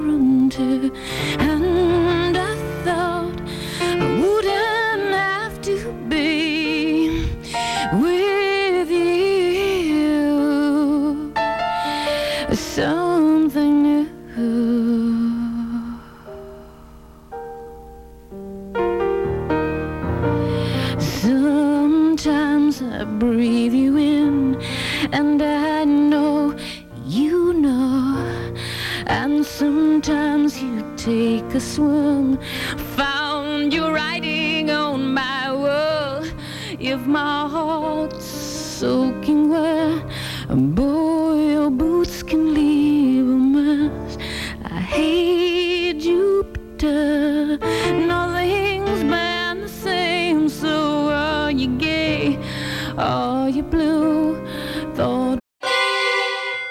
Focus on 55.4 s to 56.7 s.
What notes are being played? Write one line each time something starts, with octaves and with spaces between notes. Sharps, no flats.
G4 B4 C5 C6 F#6 C7